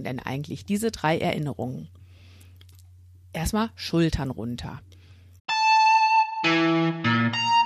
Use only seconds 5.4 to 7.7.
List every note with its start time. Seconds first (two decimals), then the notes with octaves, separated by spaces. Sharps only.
5.49 A5
6.44 E3
7.04 A#2
7.33 A#5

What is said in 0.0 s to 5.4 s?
denn eigentlich diese drei Erinnerungen. Erstmal Schultern runter.